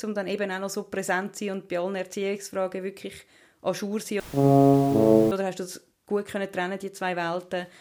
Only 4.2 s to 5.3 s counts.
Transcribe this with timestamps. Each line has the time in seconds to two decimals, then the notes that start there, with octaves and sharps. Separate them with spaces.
4.34 C#3
4.92 A2